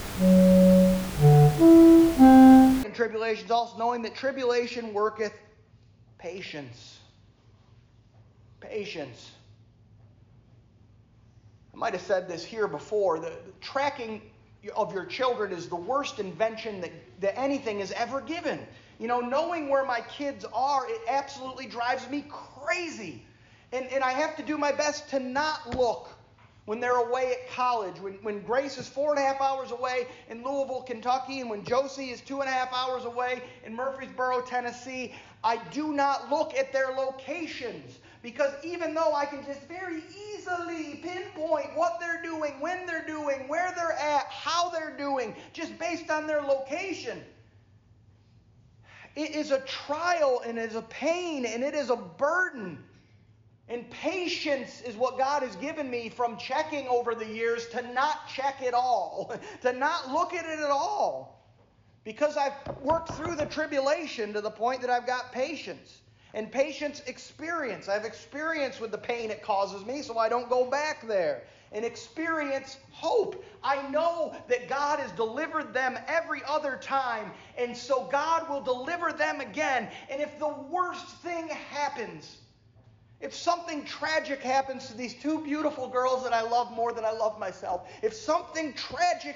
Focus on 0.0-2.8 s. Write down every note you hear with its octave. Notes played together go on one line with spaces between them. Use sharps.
F#3
D3
E4
C4